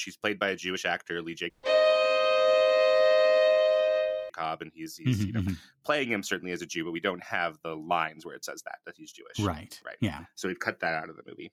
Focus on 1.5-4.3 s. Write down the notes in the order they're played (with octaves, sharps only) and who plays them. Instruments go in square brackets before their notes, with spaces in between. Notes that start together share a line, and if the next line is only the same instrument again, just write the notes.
[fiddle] C5 D#5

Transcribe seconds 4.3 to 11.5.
Cobb, and he's he's Mhm, you know mhm. playing him certainly as a Jew. But we don't have the lines where it says that that he's Jewish. Right. Right. Yeah. So we've cut that out of the movie.